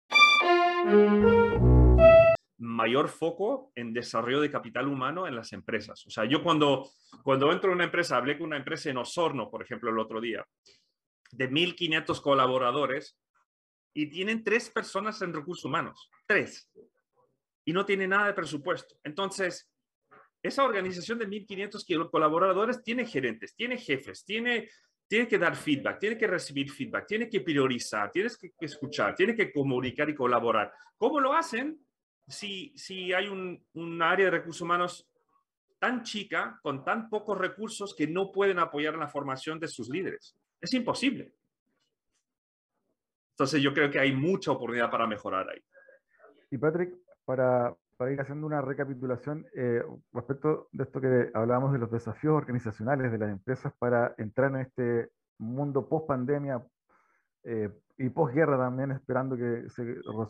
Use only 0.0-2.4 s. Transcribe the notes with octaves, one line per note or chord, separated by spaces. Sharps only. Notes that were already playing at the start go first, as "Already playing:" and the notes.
D6
F4
G#3
A#4
B1
E5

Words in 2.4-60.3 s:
mayor foco en desarrollo de capital humano en las empresas. O sea, yo cuando, cuando entro en una empresa, hablé con una empresa en Osorno, por ejemplo, el otro día, de 1.500 colaboradores y tienen tres personas en recursos humanos, tres, y no tiene nada de presupuesto. Entonces, esa organización de 1.500 colaboradores tiene gerentes, tiene jefes, tiene, tiene que dar feedback, tiene que recibir feedback, tiene que priorizar, tienes que, escuchar, tiene que comunicar y colaborar. ¿Cómo lo hacen si, si hay un, área de recursos humanos tan chica, con tan pocos recursos que no pueden apoyar la formación de sus líderes? Es imposible. Entonces yo creo que hay mucha oportunidad para mejorar ahí. Y Patrick, para, para ir haciendo una recapitulación eh, respecto de esto que hablábamos de los desafíos organizacionales de las empresas para entrar en este mundo post pandemia eh, y posguerra también, esperando que se